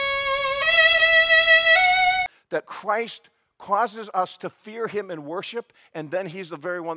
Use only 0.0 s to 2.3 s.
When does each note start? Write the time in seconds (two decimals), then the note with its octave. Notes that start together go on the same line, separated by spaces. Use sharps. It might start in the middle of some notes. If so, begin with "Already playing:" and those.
Already playing: C#5
0.61 E5
0.99 E5
1.76 F#5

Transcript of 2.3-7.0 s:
that Christ causes us to fear him in worship, and then he's the very one